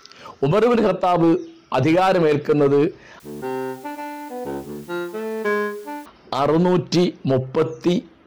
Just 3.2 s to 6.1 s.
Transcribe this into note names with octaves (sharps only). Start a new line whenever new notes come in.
D2
C3
D4
D4
B3
C#2
D2
F3
A3
G#3
D4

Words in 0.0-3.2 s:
ഉമർബിൻ ഖത്താബ് അധികാരമേൽക്കുന്നത്